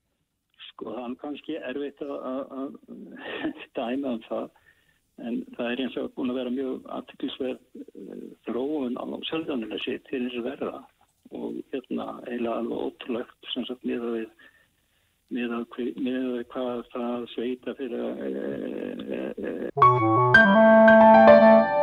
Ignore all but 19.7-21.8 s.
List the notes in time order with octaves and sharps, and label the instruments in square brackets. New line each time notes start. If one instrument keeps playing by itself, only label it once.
[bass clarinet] C#3
[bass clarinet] B2 [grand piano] C#6
[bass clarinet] A2
B2
[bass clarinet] A3 [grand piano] G6
[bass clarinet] G3
A3
[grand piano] G6
A5
G5
D5
[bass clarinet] A3